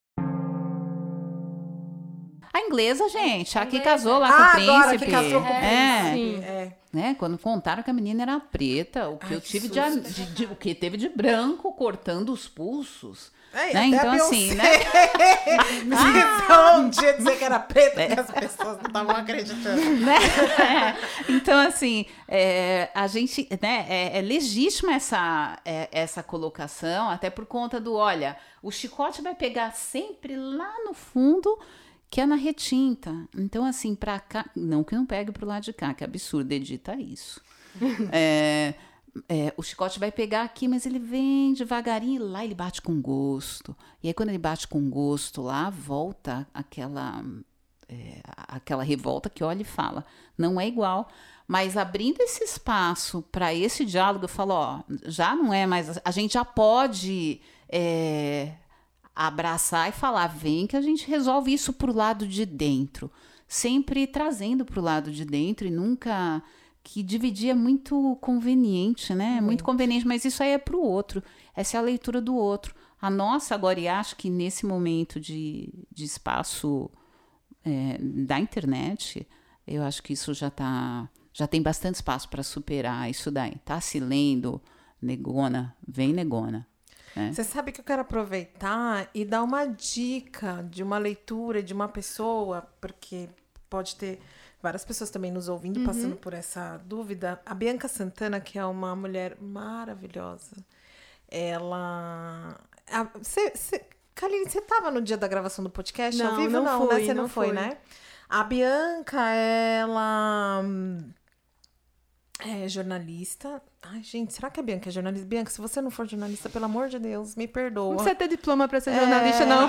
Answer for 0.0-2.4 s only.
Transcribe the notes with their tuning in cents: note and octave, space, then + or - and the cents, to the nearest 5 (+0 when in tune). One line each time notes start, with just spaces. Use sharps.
D3 +35 F3 -20 C4 +45